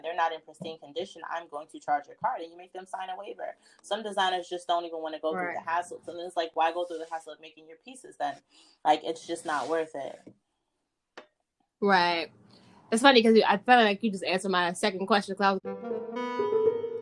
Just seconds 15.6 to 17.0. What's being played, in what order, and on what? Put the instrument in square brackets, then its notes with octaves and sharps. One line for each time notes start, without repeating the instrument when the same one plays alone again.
[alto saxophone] G3 [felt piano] B4
[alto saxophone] A#3
[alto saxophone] A3 [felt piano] A#4
[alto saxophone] A#3
B3
[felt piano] G#4
A4
A#4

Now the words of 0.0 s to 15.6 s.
they're not in pristine condition, I'm going to charge your card and you make them sign a waiver. Some designers just don't even want to go through the hassle. So then it's like, why go through the hassle of making your pieces then? Like it's just not worth it. Right. It's funny because I felt like you just answered my second question because I was